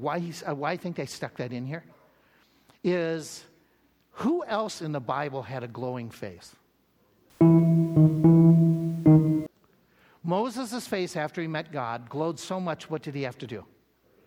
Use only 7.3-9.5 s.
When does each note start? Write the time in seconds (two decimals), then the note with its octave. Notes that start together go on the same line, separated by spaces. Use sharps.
7.41 E3 E4
7.96 D#3 D#4
8.24 E3 E4
9.06 D#3 D#4